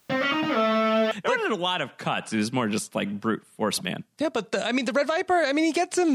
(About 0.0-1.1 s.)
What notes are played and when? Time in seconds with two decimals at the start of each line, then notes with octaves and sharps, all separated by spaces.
0.10 C4
0.21 C#4
0.32 D#4
0.43 D#4
0.54 A3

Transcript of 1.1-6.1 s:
there wasn't a lot of cuts. It was more just like brute force man. Yeah, but the, I mean, the Red Viper. I mean, he gets him.